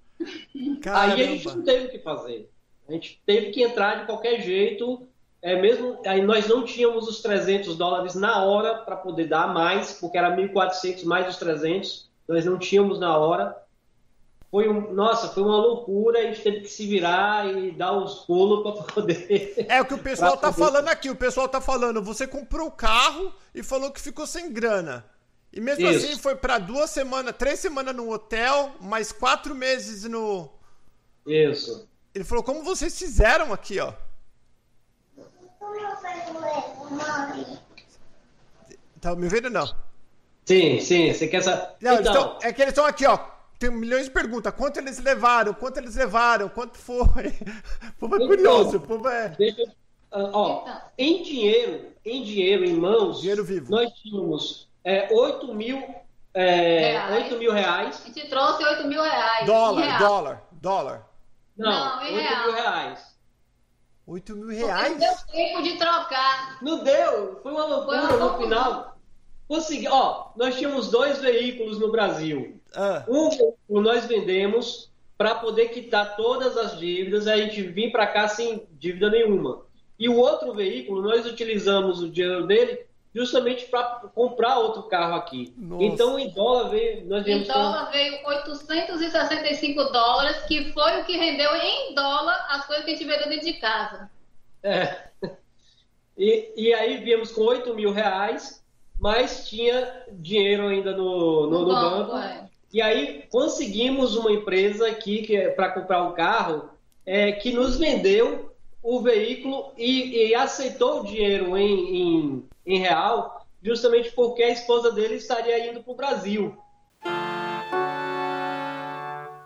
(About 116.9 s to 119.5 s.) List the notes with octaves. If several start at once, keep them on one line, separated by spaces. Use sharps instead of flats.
D3 F3 A3 F4 A5
D3 C#4 F#4